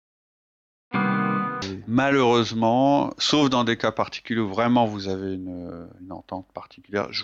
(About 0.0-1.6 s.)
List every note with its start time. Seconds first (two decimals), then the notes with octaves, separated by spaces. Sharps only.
0.94 C3 D#3 G3 A#3 B3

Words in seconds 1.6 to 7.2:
malheureusement, sauf dans des cas particuliers où vraiment vous avez une, une entente particulière, je